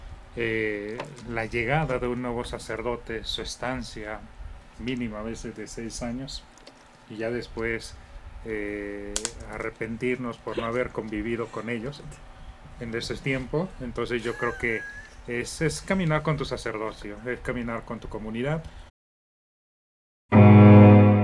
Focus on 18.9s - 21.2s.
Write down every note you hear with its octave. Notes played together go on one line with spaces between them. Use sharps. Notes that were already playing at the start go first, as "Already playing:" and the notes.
G#2 B2